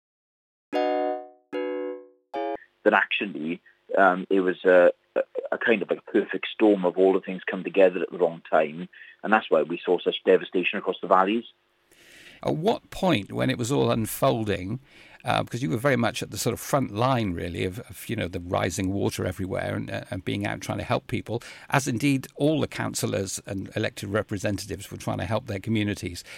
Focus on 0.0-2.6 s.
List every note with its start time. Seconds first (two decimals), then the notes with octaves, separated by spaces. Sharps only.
0.73 D4 F#4 B4 D#5 F#5
1.53 D4 F#4 B4
2.34 E4 G#4 C#5 F5 G#5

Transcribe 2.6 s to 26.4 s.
that actually um, it was a, a kind of a perfect storm of all the things come together at the wrong time, and that's why we saw such devastation across the valleys. At what point, when it was all unfolding, uh, because you were very much at the sort of front line, really, of, of you know the rising water everywhere and, uh, and, being out trying to help people, as indeed all the councillors and elected representatives were trying to help their communities.